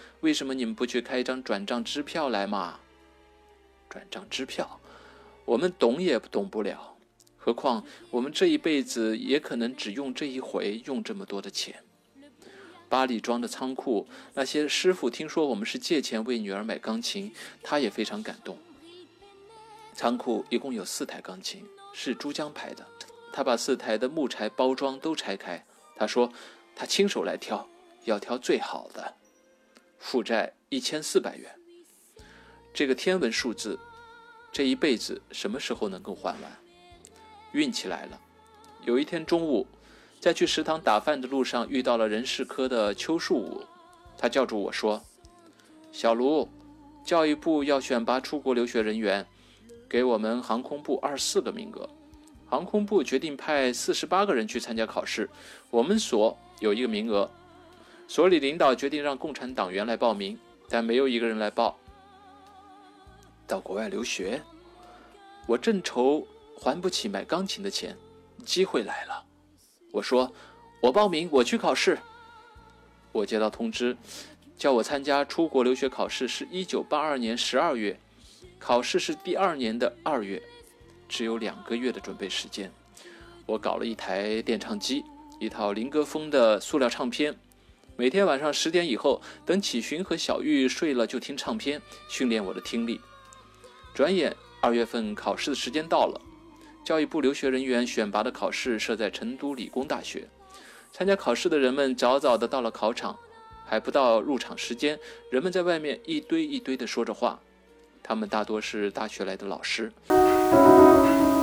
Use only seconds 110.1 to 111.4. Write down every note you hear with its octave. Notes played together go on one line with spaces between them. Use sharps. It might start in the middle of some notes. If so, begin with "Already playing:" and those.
Already playing: D#4 F#4
C#4 E4
D#4 F#4
D#4 F#4
C#4 E4
D#4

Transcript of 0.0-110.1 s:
为什么你们不去开一张转账支票来嘛？”转账支票，我们懂也懂不了。何况我们这一辈子也可能只用这一回用这么多的钱。八里庄的仓库那些师傅听说我们是借钱为女儿买钢琴，他也非常感动。仓库一共有四台钢琴，是珠江牌的。他把四台的木材包装都拆开，他说他亲手来挑，要挑最好的。负债一千四百元，这个天文数字，这一辈子什么时候能够还完？运气来了，有一天中午，在去食堂打饭的路上遇到了人事科的邱树武，他叫住我说：“小卢，教育部要选拔出国留学人员，给我们航空部二十四个名额，航空部决定派四十八个人去参加考试，我们所有一个名额，所里领导决定让共产党员来报名，但没有一个人来报。到国外留学，我正愁。”还不起买钢琴的钱，机会来了。我说：“我报名，我去考试。”我接到通知，叫我参加出国留学考试，是一九八二年十二月，考试是第二年的二月，只有两个月的准备时间。我搞了一台电唱机，一套林格风的塑料唱片，每天晚上十点以后，等启寻和小玉睡了就听唱片，训练我的听力。转眼二月份考试的时间到了。教育部留学人员选拔的考试设在成都理工大学，参加考试的人们早早的到了考场，还不到入场时间，人们在外面一堆一堆的说着话，他们大多是大学来的老师，